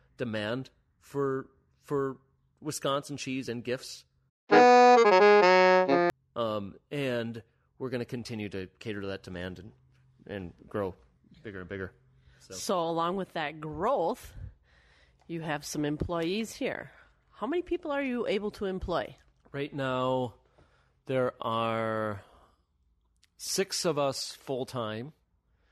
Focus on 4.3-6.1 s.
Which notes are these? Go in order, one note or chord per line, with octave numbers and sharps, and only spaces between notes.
D#3 G#3 B3
A#3
G#3
F#3
G#3
F#3
C#3 F3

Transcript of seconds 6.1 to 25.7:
um, and we're going to continue to cater to that demand and and grow bigger and bigger. So, along with that growth, you have some employees here. How many people are you able to employ? Right now, there are six of us full time,